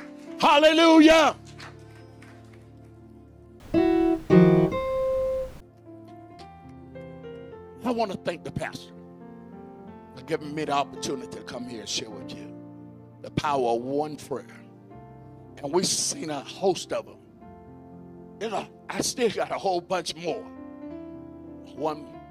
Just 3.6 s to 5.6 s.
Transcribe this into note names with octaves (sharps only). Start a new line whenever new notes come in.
E4 F#4
D#3 F3 E4 F#4 G4
C5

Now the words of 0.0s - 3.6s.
Hallelujah.